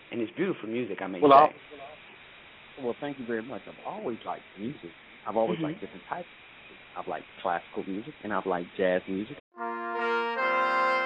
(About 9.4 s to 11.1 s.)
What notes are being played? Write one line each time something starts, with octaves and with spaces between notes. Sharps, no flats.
A#3 F4
A#3 A#4
G3 A#3 C4 F4 C5